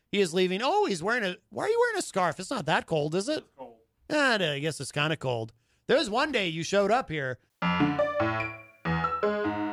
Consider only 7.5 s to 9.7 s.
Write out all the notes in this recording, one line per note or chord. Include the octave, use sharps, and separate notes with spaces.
F2
D3
D5
A2
D7
E2
E6
G#3
G#2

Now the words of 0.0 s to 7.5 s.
He is leaving. Oh, he's wearing a. Why are you wearing a scarf? It's not that cold, is it? cold. Ah, I guess it's kind of cold. There's one day you showed up here.